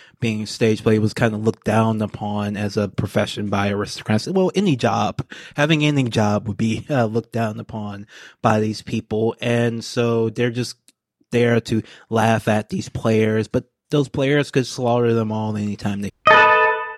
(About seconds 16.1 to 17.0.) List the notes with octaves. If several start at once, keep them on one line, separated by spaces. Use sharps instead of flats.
A4 B4 D#5 A5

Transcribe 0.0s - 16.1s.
being a stage play was kind of looked down upon as a profession by aristocrats. Well, any job, having any job would be uh, looked down upon by these people, and so they're just there to laugh at these players, but those players could slaughter them all anytime they